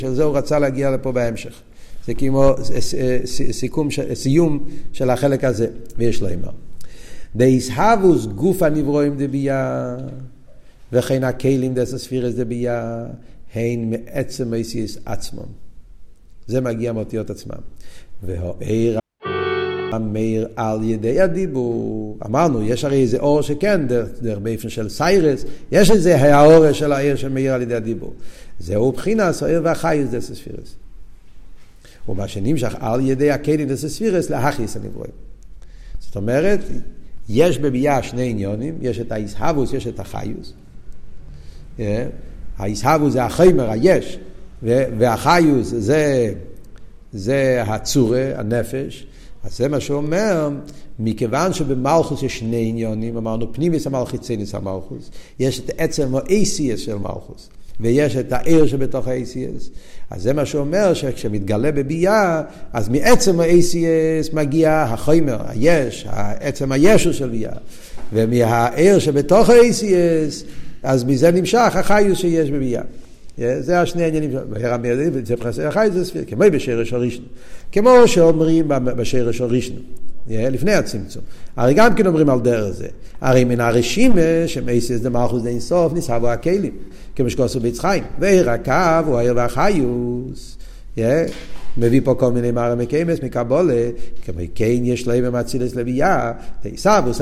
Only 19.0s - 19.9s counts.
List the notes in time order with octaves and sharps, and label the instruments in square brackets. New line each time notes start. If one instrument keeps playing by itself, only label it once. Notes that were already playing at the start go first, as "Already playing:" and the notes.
[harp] F#1 B3 [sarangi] F#4 [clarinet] G4 [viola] A4 C#6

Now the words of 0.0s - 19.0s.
של זה הוא רצה להגיע לפה בהמשך. זה כמו סיכום, סיום של החלק הזה, ויש לימר. דאיסהבוס גוף הנברואים דביה, וכן הכלים דס הספירס דביה, הן מעצם מייסיס עצמם. זה מגיע מאותיות עצמם. והעיר